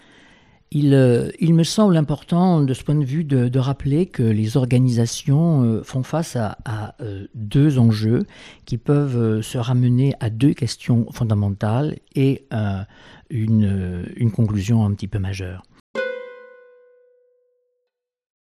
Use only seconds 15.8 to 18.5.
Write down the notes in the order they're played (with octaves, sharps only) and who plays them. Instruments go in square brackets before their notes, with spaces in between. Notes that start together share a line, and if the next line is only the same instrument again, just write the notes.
[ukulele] B4 C5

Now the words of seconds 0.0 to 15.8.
Euh, il, me semble important de ce point de vue de, rappeler que les organisations euh, font face à, euh, deux enjeux qui peuvent se ramener à deux questions fondamentales et une, une conclusion un petit peu majeure.